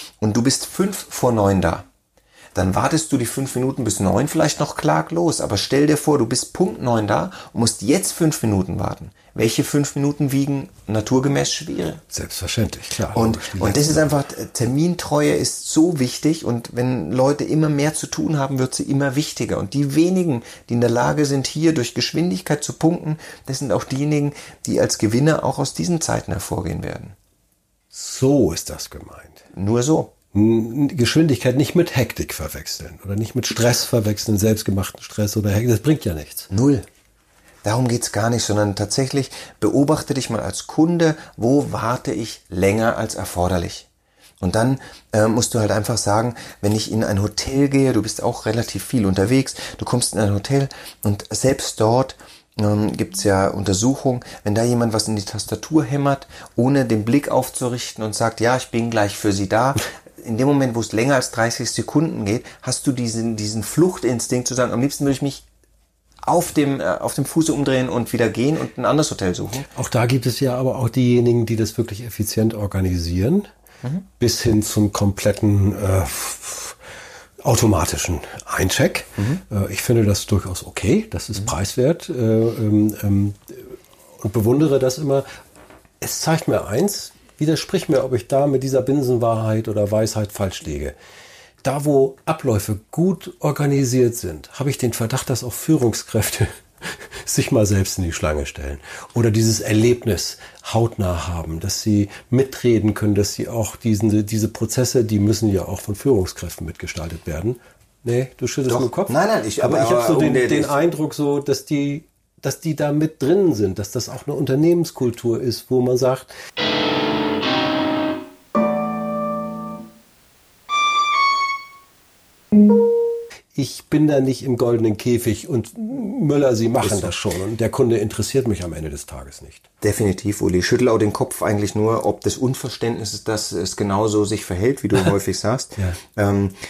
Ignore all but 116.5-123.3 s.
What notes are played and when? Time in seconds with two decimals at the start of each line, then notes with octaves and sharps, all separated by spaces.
116.58 A3 D4 D#4 A#4 B4
117.43 C4 C#4 D#4 F#4
118.55 E2 A3 D5 B5
120.70 D6
121.13 C#6
122.52 G#3
122.69 A#4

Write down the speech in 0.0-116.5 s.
Und du bist fünf vor neun da. Dann wartest du die fünf Minuten bis neun vielleicht noch klaglos. Aber stell dir vor, du bist Punkt neun da und musst jetzt fünf Minuten warten. Welche fünf Minuten wiegen naturgemäß schwere? Selbstverständlich, klar. Und, und das ist einfach, Termintreue ist so wichtig und wenn Leute immer mehr zu tun haben, wird sie immer wichtiger. Und die wenigen, die in der Lage sind, hier durch Geschwindigkeit zu punkten, das sind auch diejenigen, die als Gewinner auch aus diesen Zeiten hervorgehen werden. So ist das gemeint. Nur so. Geschwindigkeit nicht mit Hektik verwechseln oder nicht mit Stress verwechseln, selbstgemachten Stress oder Hektik. Das bringt ja nichts. Null. Darum geht's gar nicht, sondern tatsächlich beobachte dich mal als Kunde, wo warte ich länger als erforderlich. Und dann äh, musst du halt einfach sagen, wenn ich in ein Hotel gehe, du bist auch relativ viel unterwegs, du kommst in ein Hotel und selbst dort ähm, gibt's ja Untersuchungen, wenn da jemand was in die Tastatur hämmert, ohne den Blick aufzurichten und sagt, ja, ich bin gleich für Sie da, in dem Moment, wo es länger als 30 Sekunden geht, hast du diesen, diesen Fluchtinstinkt zu sagen, am liebsten würde ich mich auf dem, äh, auf dem Fuße umdrehen und wieder gehen und ein anderes Hotel suchen. Auch da gibt es ja aber auch diejenigen, die das wirklich effizient organisieren, bis hin zum kompletten äh, automatischen Eincheck. Äh, ich finde das durchaus okay, das ist preiswert äh, ähm, ähm, und bewundere das immer. Es zeigt mir eins, widersprich mir, ob ich da mit dieser Binsenwahrheit oder Weisheit falsch liege. Da, wo Abläufe gut organisiert sind, habe ich den Verdacht, dass auch Führungskräfte sich mal selbst in die Schlange stellen. Oder dieses Erlebnis hautnah haben, dass sie mitreden können, dass sie auch diesen, diese Prozesse, die müssen ja auch von Führungskräften mitgestaltet werden. Nee, du schüttelst Doch. mit dem Kopf. Nein, nein, ich- aber, aber- ich habe so aber den, den Eindruck so, dass die, dass die da mit drin sind, dass das auch eine Unternehmenskultur ist, wo man sagt,